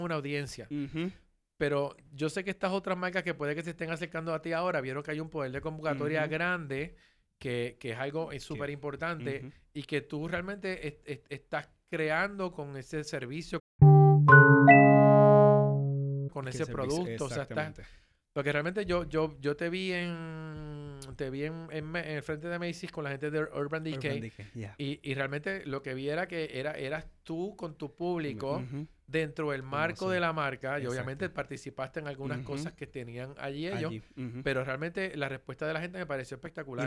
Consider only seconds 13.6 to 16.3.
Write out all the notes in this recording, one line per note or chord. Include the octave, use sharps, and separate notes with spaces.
D3 G4
C#3 A4 C6 F#6
G#3 F5 B6 E7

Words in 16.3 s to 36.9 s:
con ese producto. O sea, estás, porque realmente yo, yo, yo te vi en te vi en, el frente de Macy's con la gente de Urban Decay. y, y, realmente lo que vi era que era, eras tú con tu público dentro del marco de la marca. Y obviamente participaste en algunas cosas que tenían allí ellos. Pero realmente la respuesta de la gente me pareció espectacular.